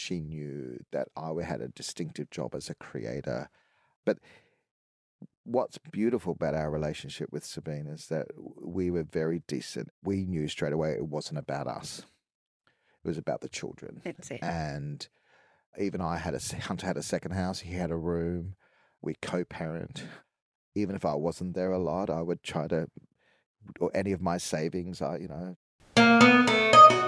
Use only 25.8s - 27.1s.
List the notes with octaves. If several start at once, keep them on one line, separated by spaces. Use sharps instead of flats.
A#3
B3
A3
D#5
F#4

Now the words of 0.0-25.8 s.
She knew that I had a distinctive job as a creator. But what's beautiful about our relationship with Sabine is that we were very decent. We knew straight away it wasn't about us. It was about the children. That's it. And even I had a Hunter had a second house. He had a room. We co-parent. Even if I wasn't there a lot, I would try to, or any of my savings, I you know,